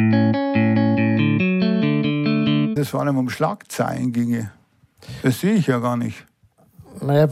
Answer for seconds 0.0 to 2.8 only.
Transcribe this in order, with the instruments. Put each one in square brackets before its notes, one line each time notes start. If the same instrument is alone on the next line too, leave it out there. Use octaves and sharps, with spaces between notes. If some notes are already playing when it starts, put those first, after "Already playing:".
Already playing: [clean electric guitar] A2
C#4
C#4
A2
C#4
A2
D3
F#3
A3
D3
D3
A3
D3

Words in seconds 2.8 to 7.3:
es vor allem um Schlagzeilen ginge. Das sehe ich ja gar nicht. Naja,